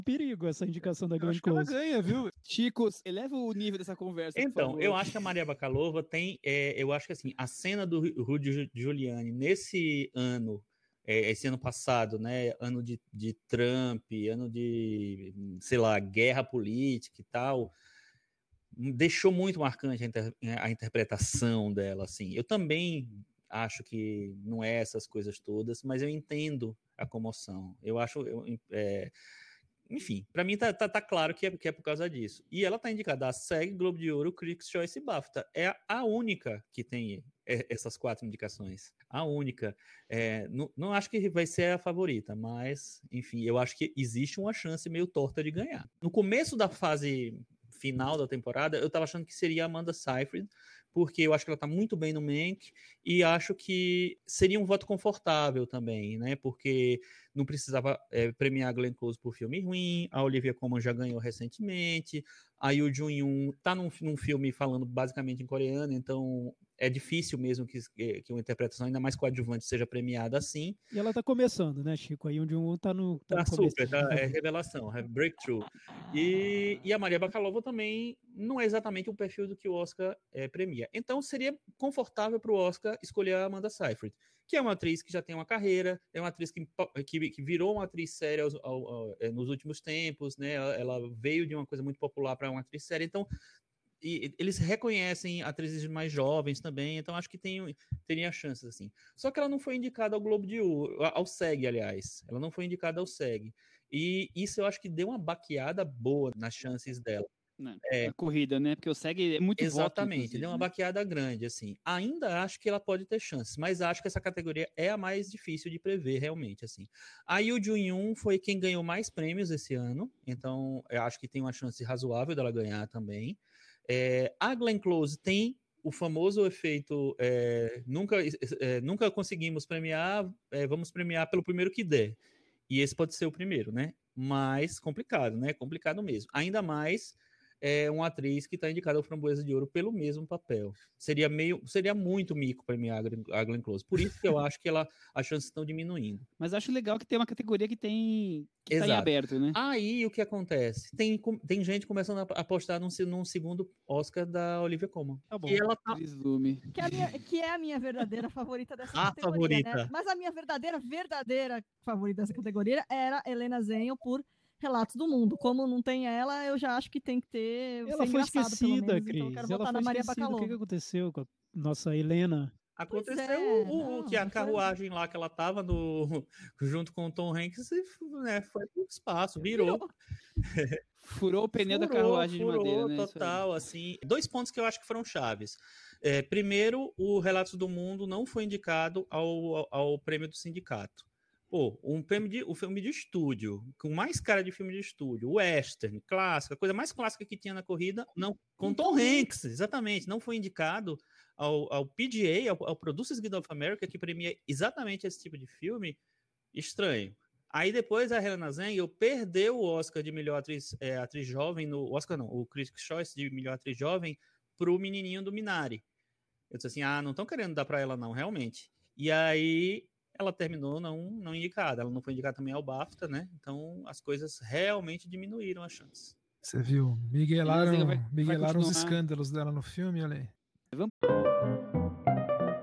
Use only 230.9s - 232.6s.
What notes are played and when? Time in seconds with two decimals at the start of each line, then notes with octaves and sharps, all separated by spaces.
231.03 B4
231.09 F2 D3 G#3 C5
231.25 D5
231.42 B2 G#3 C4
231.74 F2 D#3 B3
232.07 C3 G3 C4 F5
232.17 D#5
232.29 D5
232.40 F3 B3 D5
232.47 D#5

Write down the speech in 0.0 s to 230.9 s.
perigo essa indicação da Glenn Close. ela ganha, viu? Chicos, eleva o nível dessa conversa. Então, eu acho que a Maria Bakalova tem, é, eu acho que assim, a cena do Rudy Giuliani nesse ano, é, esse ano passado, né, ano de, de Trump, ano de, sei lá, guerra política e tal, deixou muito marcante a, inter, a interpretação dela, assim. Eu também acho que não é essas coisas todas, mas eu entendo a comoção. Eu acho, eu, é, enfim, para mim tá, tá, tá, claro que é, que é por causa disso. E ela tá indicada a SEG, Globo de Ouro, Critics' Choice e BAFTA. É a única que tem essas quatro indicações. A única. É, não, não acho que vai ser a favorita, mas, enfim, eu acho que existe uma chance meio torta de ganhar. No começo da fase final da temporada, eu tava achando que seria a Amanda Seyfried, porque eu acho que ela tá muito bem no Mank e acho que seria um voto confortável também, né? Porque não precisava é, premiar a Glenn Close por filme ruim, a Olivia Colman já ganhou recentemente, a Yoo Jun-yoon tá num, num filme falando basicamente em coreano, então é difícil mesmo que, que uma interpretação ainda mais coadjuvante seja premiada assim. E ela tá começando, né, Chico? Aí onde um tá no. Tá, tá super, tá, é revelação, é breakthrough. E, e a Maria Bakalova também não é exatamente o perfil do que o Oscar é, premia. Então seria confortável para o Oscar escolher a Amanda Seyfried, que é uma atriz que já tem uma carreira, é uma atriz que, que, que virou uma atriz séria ao, ao, é, nos últimos tempos, né? Ela, ela veio de uma coisa muito popular para uma atriz séria, então e eles reconhecem atrizes mais jovens também, então acho que tem, teria chances assim. Só que ela não foi indicada ao Globo de Ouro, ao SEG, aliás. Ela não foi indicada ao SEG. E isso eu acho que deu uma baqueada boa nas chances dela. Né? É, a corrida, né? Porque o SEG é muito Exatamente, voto, deu uma né? baqueada grande, assim. Ainda acho que ela pode ter chances, mas acho que essa categoria é a mais difícil de prever, realmente, assim. A Yu Jun foi quem ganhou mais prêmios esse ano, então eu acho que tem uma chance razoável dela ganhar também. É, a Glenn Close tem o famoso efeito é, nunca, é, nunca conseguimos premiar, é, vamos premiar pelo primeiro que der. E esse pode ser o primeiro, né? Mas complicado, né? Complicado mesmo. Ainda mais é uma atriz que está indicada ao Framboesa de Ouro pelo mesmo papel. Seria meio, seria muito mico para mim a Glenn Close. Por isso que eu acho que ela, as chances estão diminuindo. Mas acho legal que tem uma categoria que tem que tá Exato. tá aberto, né? Aí o que acontece? Tem, tem gente começando a apostar num, num segundo Oscar da Olivia Colman. Tá bom. E ela tá... Que, é a minha, que é a minha verdadeira favorita dessa a categoria. Né? Favorita. Né? Mas a minha verdadeira, verdadeira favorita dessa categoria era Helena Zenho por Relatos do Mundo. Como não tem ela, eu já acho que tem que ter. Ela foi esquecida, menos, Cris. Então eu quero ela na Maria Bacalhau. O que, que aconteceu com a nossa Helena? Aconteceu é, o, não, que a carruagem foi... lá que ela tava no, junto com o Tom Hanks e né, foi pro espaço, virou. virou. Furou o pneu furou, da carruagem furou, de madeira, né? Total, assim. Dois pontos que eu acho que foram chaves. É, primeiro, o Relatos do Mundo não foi indicado ao, ao, ao prêmio do sindicato. Pô, um filme de, o filme de estúdio, com mais cara de filme de estúdio, western, clássica, a coisa mais clássica que tinha na corrida, não, com Tom Hanks, exatamente, não foi indicado ao, ao PGA, ao, ao Producers Guild of America, que premia exatamente esse tipo de filme, estranho. Aí depois a Helena Zengel perdeu o Oscar de melhor atriz, é, atriz jovem, no Oscar não, o Critics' Choice de melhor atriz jovem, pro menininho do Minari. Eu disse assim, ah, não estão querendo dar para ela não, realmente. E aí ela terminou não, não indicada. Ela não foi indicada também ao BAFTA, né? Então as coisas realmente diminuíram as chances. Você viu? Miguelaram, vai, miguelaram vai os escândalos dela no filme, olha aí. Vamos